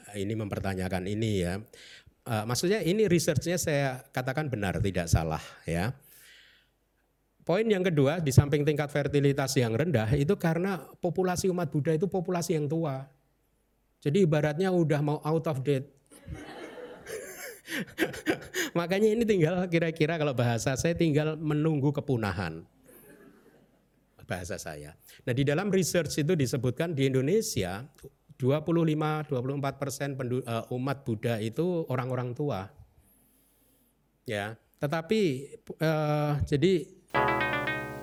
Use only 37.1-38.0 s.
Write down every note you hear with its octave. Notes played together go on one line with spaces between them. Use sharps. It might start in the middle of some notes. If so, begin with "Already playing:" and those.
C#2 B2 G#3 E4
E4
D#4
D4
D#4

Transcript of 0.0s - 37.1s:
ini mempertanyakan ini ya. Uh, maksudnya ini researchnya saya katakan benar tidak salah ya. Poin yang kedua, di samping tingkat fertilitas yang rendah itu karena populasi umat Buddha itu populasi yang tua. Jadi ibaratnya udah mau out of date. Makanya ini tinggal kira-kira kalau bahasa saya tinggal menunggu kepunahan. Bahasa saya. Nah di dalam research itu disebutkan di Indonesia 25-24 persen eh, umat Buddha itu orang-orang tua. Ya, tetapi uh, jadi